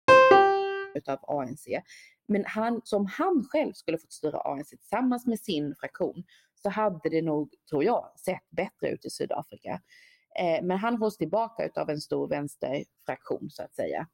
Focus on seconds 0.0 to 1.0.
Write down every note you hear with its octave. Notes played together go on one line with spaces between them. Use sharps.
C5
G4